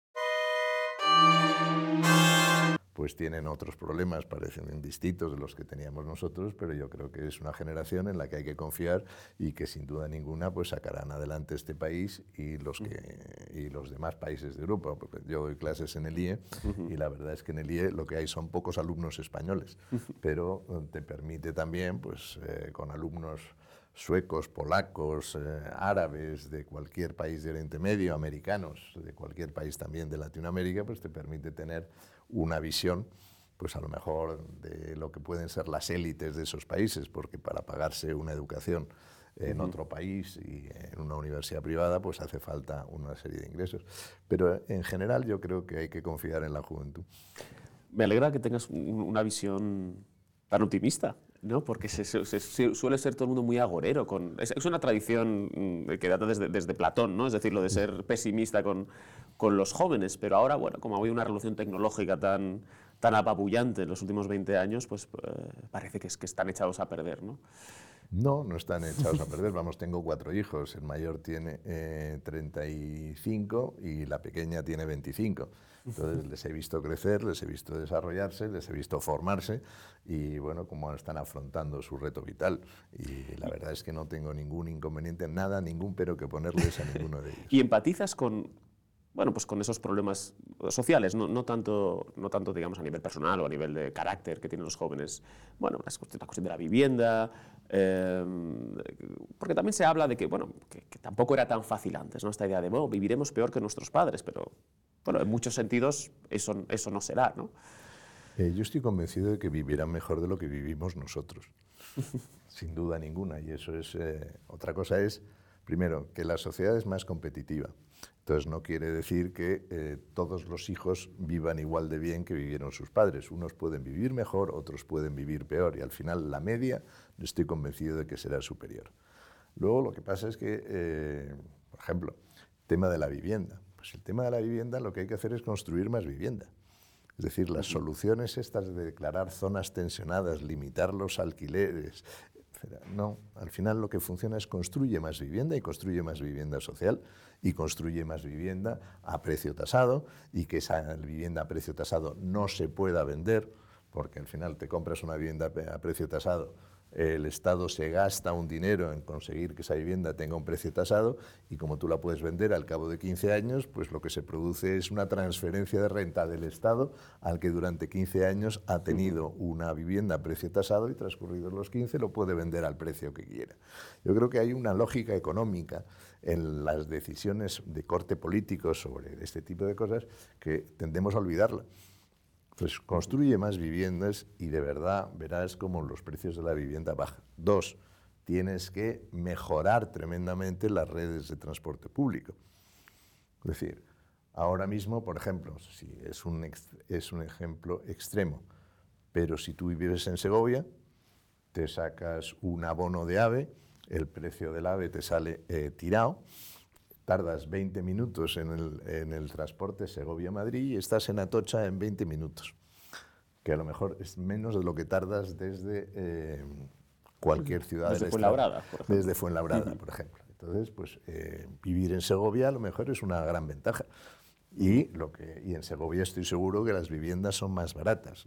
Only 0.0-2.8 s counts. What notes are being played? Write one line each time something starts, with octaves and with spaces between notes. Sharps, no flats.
B4 D#5 C6
E3 D#4 G4 D5
C#4 F4 G4 C5 C6